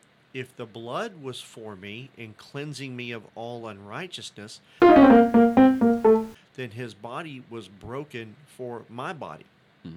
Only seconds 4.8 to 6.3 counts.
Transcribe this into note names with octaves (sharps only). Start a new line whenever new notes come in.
F4
D#4
C#4
C4
A#3
A#3
C4
A#3
A3